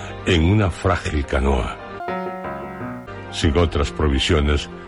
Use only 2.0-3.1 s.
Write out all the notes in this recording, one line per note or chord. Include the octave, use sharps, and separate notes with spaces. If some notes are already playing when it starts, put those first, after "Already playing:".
Already playing: F4
F#3
F#3
C#2
F#3
B2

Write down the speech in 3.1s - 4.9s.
sin otras provisiones